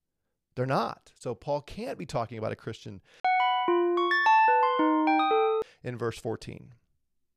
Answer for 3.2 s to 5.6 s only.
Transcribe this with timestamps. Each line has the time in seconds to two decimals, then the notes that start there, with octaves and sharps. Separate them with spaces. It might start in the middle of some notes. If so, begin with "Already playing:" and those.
3.25 F#5
3.40 B5
3.68 F4
3.97 C#6
4.11 A6
4.26 A5
4.48 B4
4.63 C6
4.79 D#4
5.07 G5
5.19 D#6
5.31 A4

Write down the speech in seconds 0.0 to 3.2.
They're not. So Paul can't be talking about a Christian